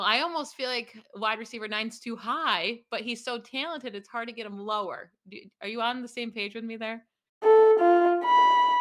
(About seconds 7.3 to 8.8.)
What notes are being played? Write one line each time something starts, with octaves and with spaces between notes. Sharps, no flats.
A4
F4
B5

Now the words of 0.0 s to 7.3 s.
I almost feel like wide receiver nine's too high, but he's so talented, it's hard to get him lower. Do, are you on the same page with me there?